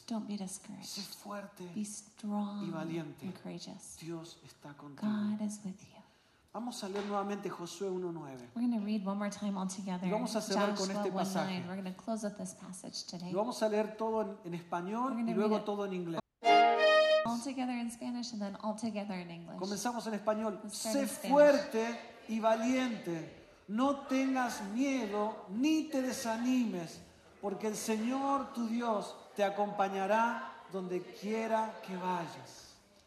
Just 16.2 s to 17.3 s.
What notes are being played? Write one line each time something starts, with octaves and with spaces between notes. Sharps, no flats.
A#3 D#4 G#4 F5
D#5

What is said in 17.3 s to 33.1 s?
all together in Spanish and then all together in English. Comenzamos en español. Sé fuerte y valiente. No tengas miedo ni te desanimes, porque el Señor tu Dios te acompañará donde quiera que vayas.